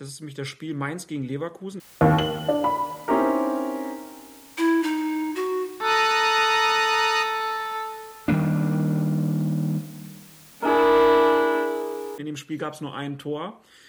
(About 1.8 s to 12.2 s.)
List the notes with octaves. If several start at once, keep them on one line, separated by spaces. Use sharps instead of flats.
D#2
F#7
D4
B5
C4 C#4 D#4 E4 G4 A#4
E4
D#4
F#4
A4 A#5 D#6 F#6
D#3 G3 A#3 D4
D4 E4 G#4 A#4